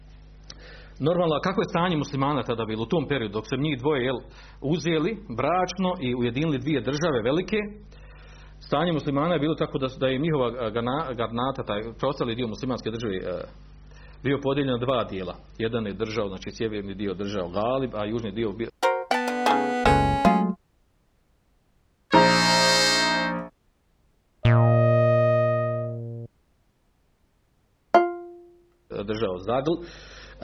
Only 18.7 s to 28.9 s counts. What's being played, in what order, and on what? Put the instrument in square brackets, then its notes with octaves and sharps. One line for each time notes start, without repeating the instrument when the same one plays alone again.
[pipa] F#4 A#4 C5
[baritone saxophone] B3 [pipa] F#5 A5 [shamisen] G5
[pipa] D3
[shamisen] C#3 A3 [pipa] D#4 G#4 A4
[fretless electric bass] F#1 C#2 [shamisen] G#3 A3 B3 [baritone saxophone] C#4
[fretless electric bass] F#3 G#3 A3 [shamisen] F4 [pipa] G#4
[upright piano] A#1 A#5 [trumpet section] D#4 C5
[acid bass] A#2 [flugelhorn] D#5
[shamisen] F4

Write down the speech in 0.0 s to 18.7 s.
Normalno, kako je stanje muslimana tada bilo u tom periodu, dok se njih dvoje jel, uzeli bračno i ujedinili dvije države velike, stanje muslimana je bilo tako da, da je njihova garnata, taj preostali dio muslimanske države bio podijeljen na dva dijela. Jedan je držao, znači sjeverni dio držao Galib, a južni dio